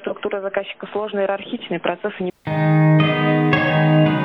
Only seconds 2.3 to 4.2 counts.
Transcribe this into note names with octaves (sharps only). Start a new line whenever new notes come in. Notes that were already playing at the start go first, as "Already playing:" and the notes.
D#3 G#3 D#4
D#3 G#3 B3 D#4 D#5
D#3 G#3 B3 D#4 C#5
C#3 F#3 D#4 B4